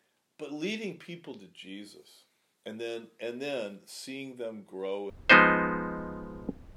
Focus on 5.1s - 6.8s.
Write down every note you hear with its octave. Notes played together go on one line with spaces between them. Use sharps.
F3 G#3 B3 D#4 C5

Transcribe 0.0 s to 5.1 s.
but leading people to jesus and then and then seeing them grow